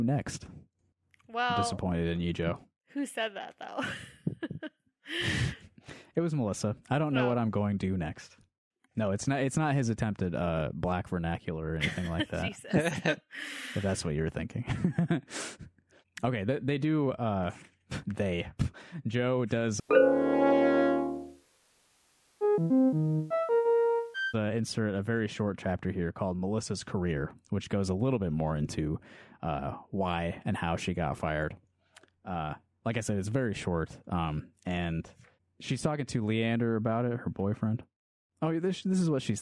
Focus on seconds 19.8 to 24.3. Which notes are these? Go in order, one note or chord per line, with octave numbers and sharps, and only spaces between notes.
D#2 C#4 F4 A4 B4 C5
G#4
E3
C4
D#3
E5
A#4
A#4
G6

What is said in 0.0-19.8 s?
next. Well, Disappointed in you, Joe. who said that though? It was Melissa. I don't know what I'm going to do next. No, it's not. It's not his attempted uh, black vernacular or anything like that. If that's what you were thinking. okay, they, they do. Uh, they Joe does